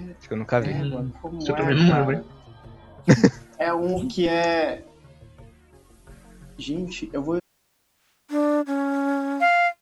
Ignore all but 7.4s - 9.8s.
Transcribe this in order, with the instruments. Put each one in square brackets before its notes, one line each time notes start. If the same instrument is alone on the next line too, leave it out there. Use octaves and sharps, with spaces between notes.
[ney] D4
C#4
[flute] F5